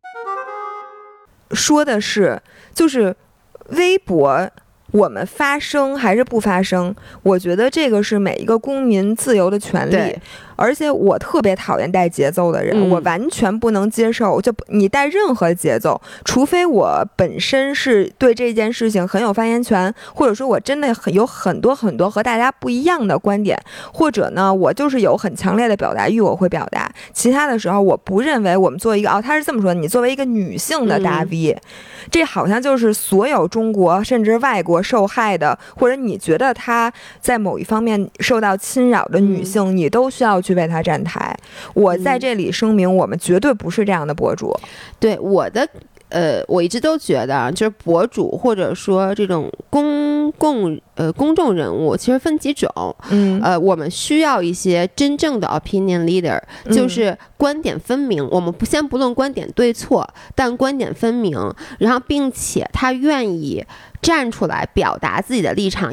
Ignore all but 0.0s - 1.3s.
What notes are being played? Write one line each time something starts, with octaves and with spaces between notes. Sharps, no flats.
F#5
A#4
G4
C5
G#4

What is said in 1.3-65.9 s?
说的是，就是微博。我们发声还是不发声？我觉得这个是每一个公民自由的权利。而且我特别讨厌带节奏的人，嗯我完全不能接受。就你带任何节奏，除非我本身是对这件事情很有发言权，或者说我真的很有很多很多和大家不一样的观点，或者呢，我就是有很强烈的表达欲，我会表达。其他的时候，我不认为我们作为一个哦，他是这么说，你作为一个女性的大嗯 V，、这好像就是所有中国甚至外国受害的，或者你觉得她在某一方面受到侵扰的女嗯性，你都需要去为他站台。我在嗯这里声明，我们绝对不是这样的博主。对我的。呃，我一直都觉得啊，就是博主或者说这种公共呃公众人物，其实分几种。嗯呃，我们需要一些真正的 opinion leader，就是观点分明。我们不先不论观点对错，但观点分明，然后并且他愿意站出来表达自己的立场。